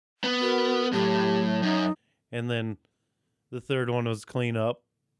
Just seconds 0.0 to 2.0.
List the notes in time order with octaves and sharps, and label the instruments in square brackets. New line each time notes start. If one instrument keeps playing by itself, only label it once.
[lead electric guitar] B3
[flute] F#4 [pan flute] A#4
[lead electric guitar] A2 [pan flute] F#3 [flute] G4
[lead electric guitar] F#2 [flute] D#4